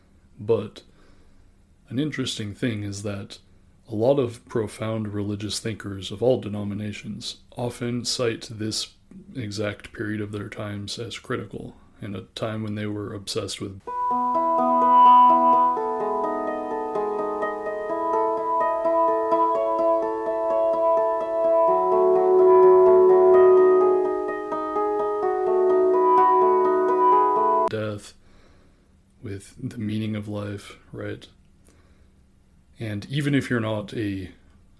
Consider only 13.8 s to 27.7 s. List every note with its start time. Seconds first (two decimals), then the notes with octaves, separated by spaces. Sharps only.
13.87 B4
14.10 B3
14.35 E4
14.58 B3
14.81 B4
15.05 B3
15.29 E4
15.53 B3
15.77 A4
16.00 G#3
16.24 D#4
16.47 D#5
16.71 A4
16.95 G#3
17.18 D#4
17.42 D#5
17.66 D#5
17.89 E4
18.13 A4
18.37 E4
18.60 D#5
18.85 E4
19.08 A4
19.31 E4
19.55 C#5
19.79 E4
20.02 A4
20.26 E5
20.50 C#5
20.73 E4
20.97 A4
21.21 E5
21.44 E4
21.68 F#3
21.92 A3
22.15 F#3
22.39 E4
22.63 F#3
22.86 A3
23.09 F#3
23.34 D#5
23.57 D#4
23.81 G#4
24.05 D#4
24.28 D#5
24.52 D#4
24.76 G#4
24.99 D#4
25.22 F#4
25.46 A3
25.70 D#4
25.93 B4
26.17 F#4
26.41 A3
26.65 D#4
26.88 B4
27.12 G#4
27.36 A3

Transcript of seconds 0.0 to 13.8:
But an interesting thing is that a lot of profound religious thinkers of all denominations often cite this exact period of their times as critical, in a time when they were obsessed with